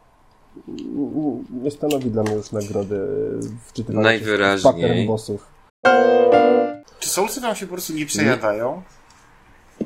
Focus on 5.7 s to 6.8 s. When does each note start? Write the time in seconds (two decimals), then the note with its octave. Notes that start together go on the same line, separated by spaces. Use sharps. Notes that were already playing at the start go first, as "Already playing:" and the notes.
5.85 A#2 A#3 B3 C5 F#5 F6
6.32 D4 F5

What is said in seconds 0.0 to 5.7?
nie stanowi dla mnie już nagrody wczytywania Najwyraźniej. bossów.